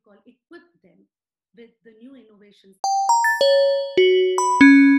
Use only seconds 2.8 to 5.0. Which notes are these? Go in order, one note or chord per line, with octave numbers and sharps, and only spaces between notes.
G5
A#5
A6
C#5
F#4
B5
C#4